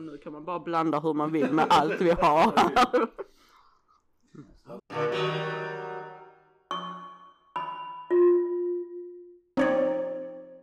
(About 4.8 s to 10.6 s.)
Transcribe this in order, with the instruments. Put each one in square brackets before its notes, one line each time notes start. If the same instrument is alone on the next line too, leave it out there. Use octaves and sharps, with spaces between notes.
[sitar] G2 A#2 D3
D#3 F#3 G3
[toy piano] C#6
B5
F4
[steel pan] C4 [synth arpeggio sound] D#4 C#5 D5